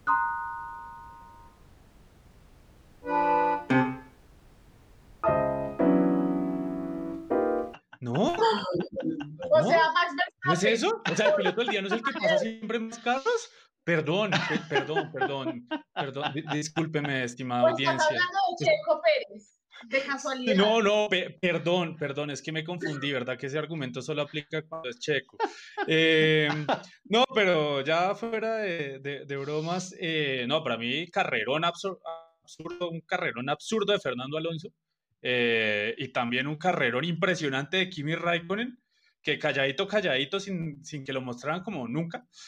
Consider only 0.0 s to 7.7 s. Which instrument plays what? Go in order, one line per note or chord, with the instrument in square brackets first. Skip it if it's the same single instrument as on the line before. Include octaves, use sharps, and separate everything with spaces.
[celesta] A#5 C6 D#6 F#6
[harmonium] F3 D4 B4
[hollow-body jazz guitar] C3 [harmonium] G#4 A4
[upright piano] C#2 C5 D#5 E5 A5 D#6
E3 F#3 B3 C#4 D4 E4
A#3 D#4 F4 G4 B4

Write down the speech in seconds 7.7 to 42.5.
No. O sea, Max Verstappen. ¿No es eso? O sea, el piloto del día no es el que pasa siempre más carros. Perdón, perdón, perdón, perdón. Discúlpeme, estimada pues audiencia. hablando de Checo Pérez. De casualidad. No, no, pe perdón, perdón, es que me confundí, ¿verdad? Que ese argumento solo aplica cuando es checo. Eh, no, pero ya fuera de, de, de bromas, eh, no, para mí, carrerón absurdo, un carrerón absurdo de Fernando Alonso eh, y también un carrerón impresionante de Kimi Raikkonen, que calladito, calladito, sin, sin que lo mostraran como nunca,